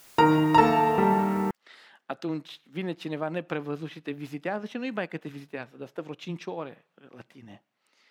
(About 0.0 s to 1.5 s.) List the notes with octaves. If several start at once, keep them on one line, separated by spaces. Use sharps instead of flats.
D#3 A#4 A#5
A#5
A#3 A4 A5
G3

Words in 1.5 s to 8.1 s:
Atunci vine cineva neprevăzut și te vizitează și nu-i bai că te vizitează, dar stă vreo 5 ore la tine.